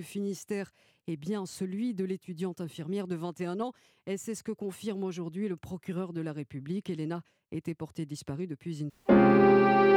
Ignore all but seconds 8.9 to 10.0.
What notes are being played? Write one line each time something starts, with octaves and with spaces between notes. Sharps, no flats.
C3 F3 G#3 C#4 F4 G4